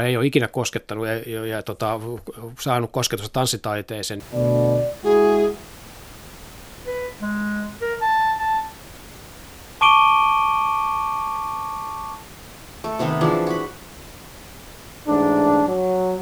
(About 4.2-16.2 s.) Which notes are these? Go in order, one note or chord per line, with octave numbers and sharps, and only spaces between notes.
D2 B2 D5
G#3 E4 F#4 G#4
B4
G#3
A#4
A5
A5
A5 C#6 D6 D7 D#7 G7
A3
C3 D#3 B3 C4
E3 F3 D4 G#4
F#4 B5
A1 G#2 D4
F#3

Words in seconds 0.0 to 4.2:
ei ole ikinä koskettanut ja, ja, ja tota, saanut kosketusta tanssitaiteeseen,